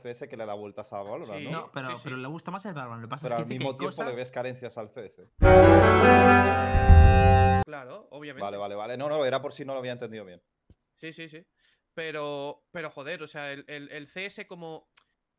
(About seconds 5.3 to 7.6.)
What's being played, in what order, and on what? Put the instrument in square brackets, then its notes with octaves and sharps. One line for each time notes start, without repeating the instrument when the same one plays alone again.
[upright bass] F#2 [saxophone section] D#3 F#3
[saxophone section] E3 G3
F#3 A3
G3 B3
G3 B3
C3
[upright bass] F#2
E2
F#2